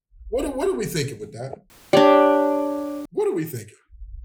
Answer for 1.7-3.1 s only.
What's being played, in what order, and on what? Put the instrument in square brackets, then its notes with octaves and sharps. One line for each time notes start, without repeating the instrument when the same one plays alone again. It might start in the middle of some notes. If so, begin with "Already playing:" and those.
[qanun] D4 G4 [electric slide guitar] C#5 D5